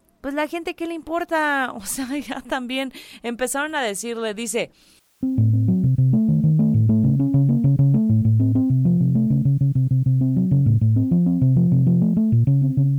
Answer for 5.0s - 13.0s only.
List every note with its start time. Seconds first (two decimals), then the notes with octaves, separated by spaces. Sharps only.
5.23 C4
5.38 A2
5.53 C4
5.68 F#3
5.83 C3
5.98 C3
6.13 A3
6.28 D#3
6.44 D#3
6.59 A3
6.74 A2
6.89 A3
7.04 C#3
7.19 C#4
7.34 C#3
7.49 A#3
7.64 C#3
7.79 C#3
7.94 A3
8.09 A2
8.25 A2
8.40 C4
8.55 C4
8.70 C3
8.85 F3
9.00 C3
9.15 A3
9.30 C#3
9.45 C#3
9.61 C#3
9.75 C3
9.91 C3
10.06 C3
10.21 C4
10.36 F#3
10.51 C#3
10.66 A2
10.81 A2
10.96 C4
11.11 F3
11.26 C4
11.41 C3
11.56 F3
11.72 C3
11.86 F3
12.02 A3
12.17 A3
12.32 A#2
12.47 C#3
12.62 C4
12.77 C#3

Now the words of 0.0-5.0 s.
pues la gente, ¿qué le importa? O sea, ya también empezaron a decirle, dice,